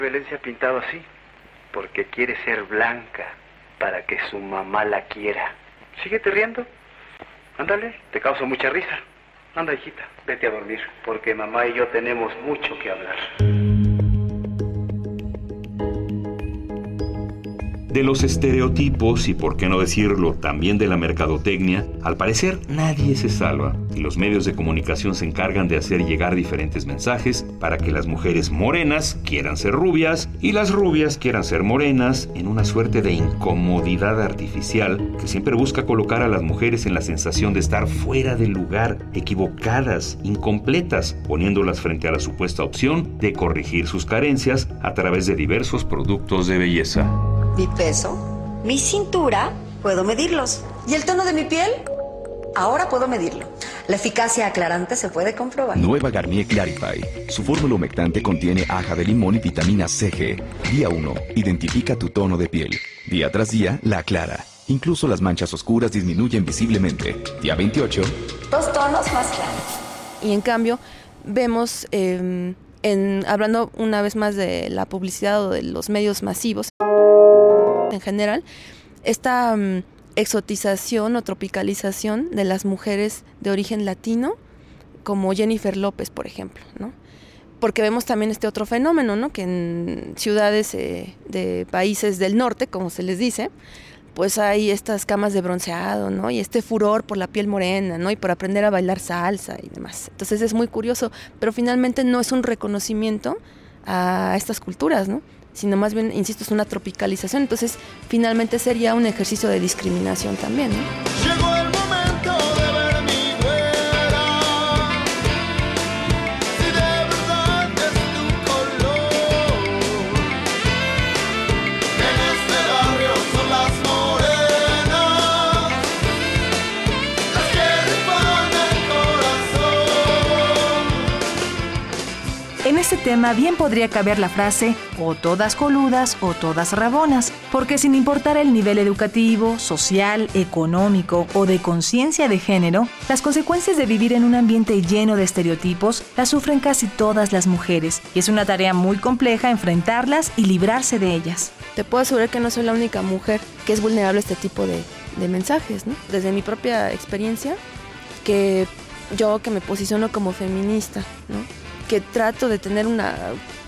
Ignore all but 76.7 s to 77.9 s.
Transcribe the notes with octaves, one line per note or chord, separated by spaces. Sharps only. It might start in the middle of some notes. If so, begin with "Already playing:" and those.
G#3 G#4
D#3
F3
C3
F#3 A4
A#4
B2 C5
F5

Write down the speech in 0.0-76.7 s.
Belén se ha pintado así? Porque quiere ser blanca para que su mamá la quiera. Síguete riendo. Ándale, te causa mucha risa. Anda, hijita, vete a dormir, porque mamá y yo tenemos mucho que hablar. De los estereotipos y por qué no decirlo también de la mercadotecnia, al parecer nadie se salva y los medios de comunicación se encargan de hacer llegar diferentes mensajes para que las mujeres morenas quieran ser rubias y las rubias quieran ser morenas en una suerte de incomodidad artificial que siempre busca colocar a las mujeres en la sensación de estar fuera del lugar, equivocadas, incompletas, poniéndolas frente a la supuesta opción de corregir sus carencias a través de diversos productos de belleza. Mi peso, mi cintura, puedo medirlos. ¿Y el tono de mi piel? Ahora puedo medirlo. La eficacia aclarante se puede comprobar. Nueva Garnier Clarify. Su fórmula humectante contiene aja de limón y vitamina CG. Día 1. Identifica tu tono de piel. Día tras día, la aclara. Incluso las manchas oscuras disminuyen visiblemente. Día 28. Dos tonos más claros. Y en cambio, vemos eh, en, hablando una vez más de la publicidad o de los medios masivos